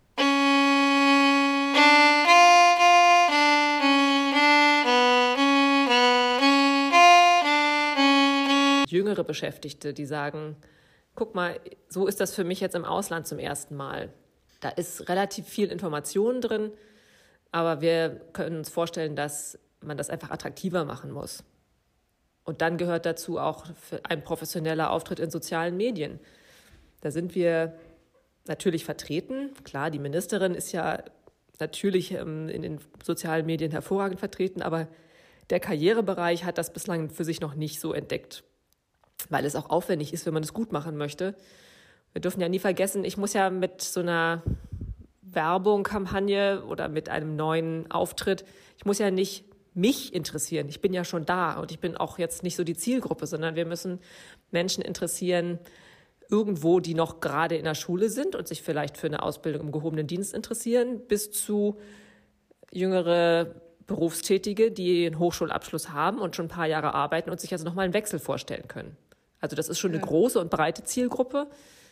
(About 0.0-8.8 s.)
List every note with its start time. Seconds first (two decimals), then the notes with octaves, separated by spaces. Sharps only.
0.19 C#4
1.74 D4
2.26 F4
2.78 F4
3.30 D4
3.81 C#4
4.33 D4
4.85 B3
5.37 C#4
5.88 B3
6.40 C#4
6.92 F4
7.43 D4
7.96 C#4
8.47 C#4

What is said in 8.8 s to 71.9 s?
Jüngere Beschäftigte, die sagen, guck mal, so ist das für mich jetzt im Ausland zum ersten Mal. Da ist relativ viel Information drin, aber wir können uns vorstellen, dass man das einfach attraktiver machen muss. Und dann gehört dazu auch ein professioneller Auftritt in sozialen Medien. Da sind wir natürlich vertreten. Klar, die Ministerin ist ja natürlich ähm, in den sozialen Medien hervorragend vertreten, aber der Karrierebereich hat das bislang für sich noch nicht so entdeckt, weil es auch aufwendig ist, wenn man es gut machen möchte. Wir dürfen ja nie vergessen, ich muss ja mit so einer Werbung, Kampagne oder mit einem neuen Auftritt, ich muss ja nicht mich interessieren. Ich bin ja schon da und ich bin auch jetzt nicht so die Zielgruppe, sondern wir müssen Menschen interessieren, irgendwo, die noch gerade in der Schule sind und sich vielleicht für eine Ausbildung im gehobenen Dienst interessieren, bis zu jüngere Berufstätige, die einen Hochschulabschluss haben und schon ein paar Jahre arbeiten und sich also nochmal einen Wechsel vorstellen können. Also das ist schon eine große und breite Zielgruppe.